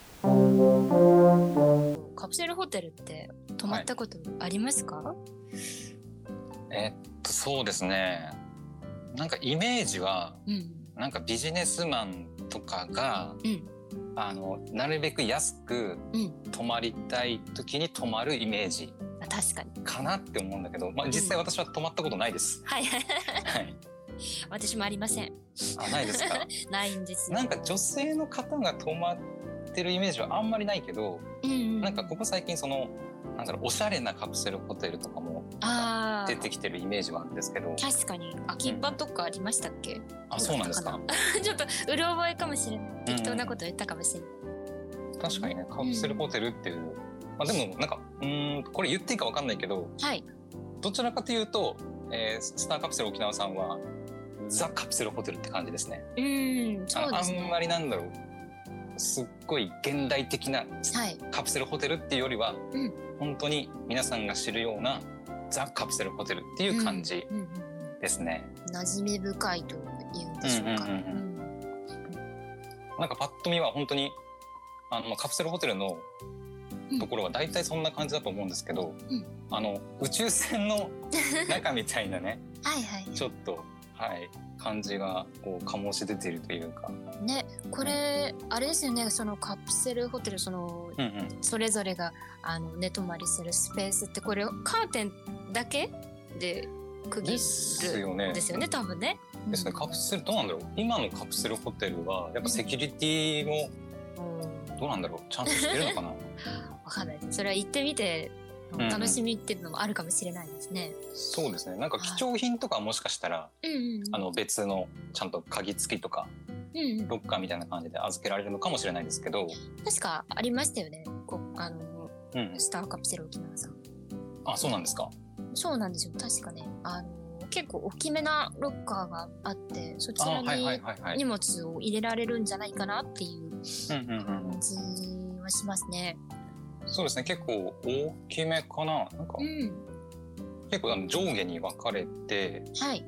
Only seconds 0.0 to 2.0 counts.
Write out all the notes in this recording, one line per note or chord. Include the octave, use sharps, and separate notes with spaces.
C3 G3
C3
F3 D4
D3 D4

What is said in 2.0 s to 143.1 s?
そう、カプセルホテルって泊まったことありますか？えっとそうですね。なんかイメージはうん。なんかビジネスマンとかが、うんあのなるべく安くうん。泊まりたい時に泊まるイメージあ確かに。かなって思うんだけど、まあ、実際私は泊まったことないです。はいはい。はい、私もありません。あないですか？ないんですよ。なんか女性の方が泊まってるイメージはあんまりないけど、うんうん、なんかここ最近そのなんだろうおしゃれなカプセルホテルとかもあ出てきてるイメージはあるんですけどあ、確かに秋葉とかありましたっけ？あそうなんですか？ちょっとうる覚えかもしれない。適当なこと言ったかもしれない。確かにねカプセルホテルっていう、まあ、でもなんかうーんこれ言っていいかわかんないけどはい。どちらかというと、えースターカプセル沖縄さんはザ・カプセルホテルって感じですね。うん、そうあですね。あんまりなんだろうすっごい現代的なはい。カプセルホテルっていうよりは、うん本当に皆さんが知るようなザ・カプセルホテルっていう感じですね。馴染み深いというんでしょうか。なんかパッと見は本当にあのまあカプセルホテルのところは大体そんな感じだと思うんですけど、うんあの宇宙船の中みたいなね はいはい。ちょっとはい。感じがこう醸し出ているというか、ね、これ、あれですよね、そのカプセルホテル、その、うんうん、それぞれが、あの、寝泊まりするスペースって、これ、カーテンだけ？で区切る。ですよねですよね、多分ね。ですね。カプセルどうなんだろう。今のカプセルホテルはやっぱセキュリティもうん。どうなんだろう。ちゃんとしてるのかな？わかんない。それは行ってみて、んうん楽しみっていうのもあるかもしれないですね。そうですねなんか貴重品とかはもしかしたら、うんうんうん。あの別のちゃんと鍵付きとかうんうん、ロッカーみたいな感じで預けられるのかもしれないですけど、確かありましたよね。こあの、うん、スターカプセル沖縄さん。あそうなんですかそうなんですよ。確かね。あの、結構大きめなロッカーがあって、そちらにはいはい荷物を入れられるんじゃないかなっていううんうんうん感じはしますね。そうですね結構大きめかななんかうん。結構あの上下に分かれてはい。